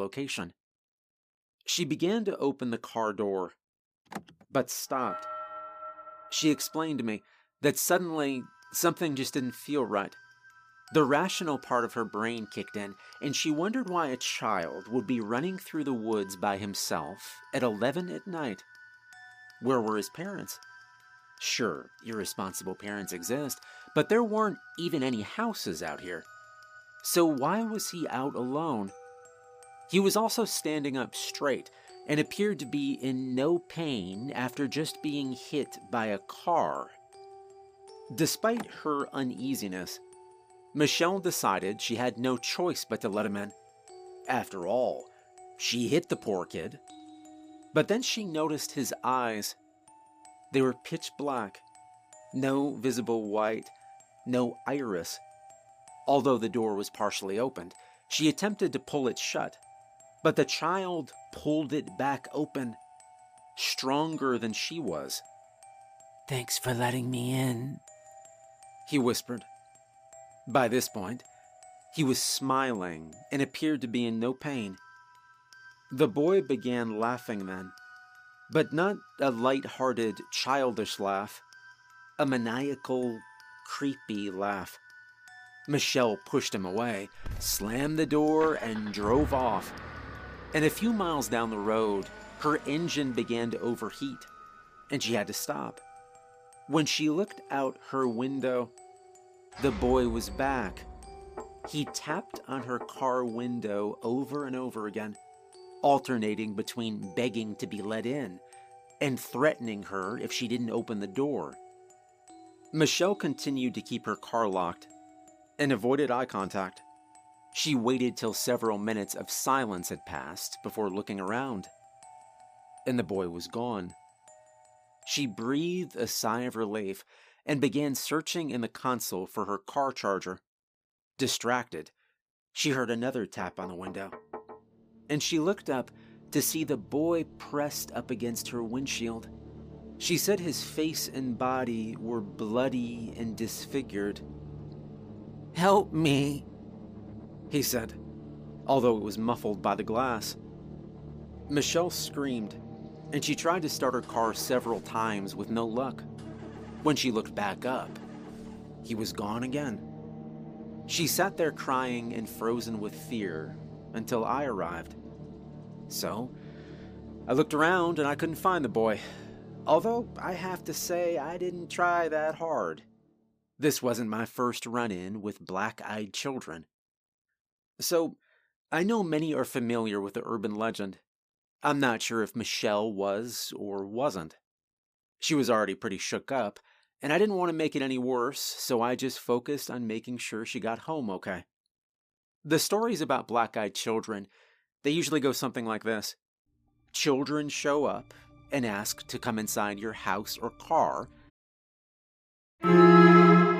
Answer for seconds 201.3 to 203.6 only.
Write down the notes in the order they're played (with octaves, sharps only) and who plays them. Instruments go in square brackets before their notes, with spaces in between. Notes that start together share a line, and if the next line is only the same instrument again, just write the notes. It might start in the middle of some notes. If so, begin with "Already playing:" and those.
[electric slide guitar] F3 [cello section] E4 F4 G#4 [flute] E6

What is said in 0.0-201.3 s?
location. She began to open the car door, but stopped. She explained to me that suddenly something just didn't feel right. The rational part of her brain kicked in, and she wondered why a child would be running through the woods by himself at 11 at night. Where were his parents? Sure, irresponsible parents exist, but there weren't even any houses out here. So why was he out alone? He was also standing up straight and appeared to be in no pain after just being hit by a car. Despite her uneasiness, Michelle decided she had no choice but to let him in. After all, she hit the poor kid. But then she noticed his eyes. They were pitch black, no visible white, no iris. Although the door was partially opened, she attempted to pull it shut, but the child pulled it back open, stronger than she was. Thanks for letting me in, he whispered. By this point, he was smiling and appeared to be in no pain. The boy began laughing then, but not a light-hearted, childish laugh, a maniacal, creepy laugh. Michelle pushed him away, slammed the door, and drove off. And a few miles down the road, her engine began to overheat, and she had to stop. When she looked out her window, the boy was back. He tapped on her car window over and over again, alternating between begging to be let in and threatening her if she didn't open the door. Michelle continued to keep her car locked and avoided eye contact. She waited till several minutes of silence had passed before looking around, and the boy was gone. She breathed a sigh of relief and began searching in the console for her car charger. Distracted, she heard another tap on the window, and she looked up to see the boy pressed up against her windshield. She said his face and body were bloody and disfigured. Help me, he said, although it was muffled by the glass. Michelle screamed, and she tried to start her car several times with no luck. When she looked back up, he was gone again. She sat there crying and frozen with fear until I arrived. So, I looked around and I couldn't find the boy. Although I have to say, I didn't try that hard. This wasn't my first run in with black eyed children. So, I know many are familiar with the urban legend. I'm not sure if Michelle was or wasn't. She was already pretty shook up, and I didn't want to make it any worse, so I just focused on making sure she got home okay. The stories about black eyed children, they usually go something like this Children show up and ask to come inside your house or car,